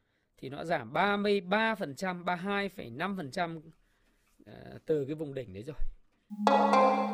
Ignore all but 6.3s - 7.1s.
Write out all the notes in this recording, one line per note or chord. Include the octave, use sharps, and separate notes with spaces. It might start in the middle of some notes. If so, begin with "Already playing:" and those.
Already playing: G#3
C#4
C4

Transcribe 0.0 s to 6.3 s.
thì nó giảm 33%, 32,5% ờ, từ cái vùng đỉnh đấy rồi.